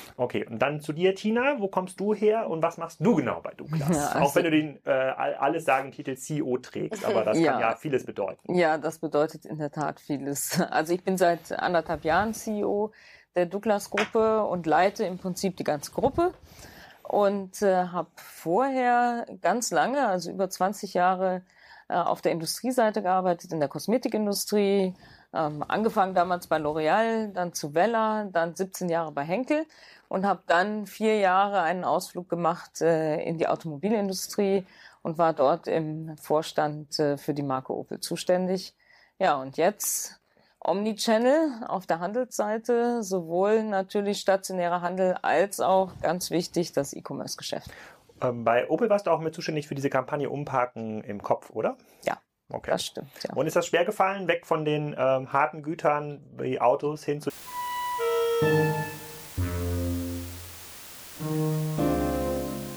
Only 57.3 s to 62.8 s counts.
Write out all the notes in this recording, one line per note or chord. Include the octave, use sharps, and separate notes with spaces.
B5
A#4 E5
G#2 D3 D#3 A5
F2
D#3
C#2 G#3 C4 D4 F4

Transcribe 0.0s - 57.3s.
Okay, und dann zu dir, Tina. Wo kommst du her und was machst du genau bei Douglas? Ja, also auch wenn du den äh, alles sagen Titel CEO trägst, aber das ja. kann ja vieles bedeuten. Ja, das bedeutet in der Tat vieles. Also ich bin seit anderthalb Jahren CEO der Douglas-Gruppe und leite im Prinzip die ganze Gruppe und äh, habe vorher ganz lange, also über 20 Jahre, äh, auf der Industrieseite gearbeitet, in der Kosmetikindustrie, ähm, angefangen damals bei L'Oreal, dann zu Vella, dann 17 Jahre bei Henkel und habe dann vier Jahre einen Ausflug gemacht äh, in die Automobilindustrie und war dort im Vorstand äh, für die Marke Opel zuständig. Ja, und jetzt Omnichannel auf der Handelsseite, sowohl natürlich stationärer Handel als auch ganz wichtig das E-Commerce-Geschäft. Ähm, bei Opel warst du auch mit zuständig für diese Kampagne Umparken im Kopf, oder? Ja. Okay. Das stimmt, ja. Und ist das schwer gefallen, weg von den ähm, harten Gütern wie Autos hin zu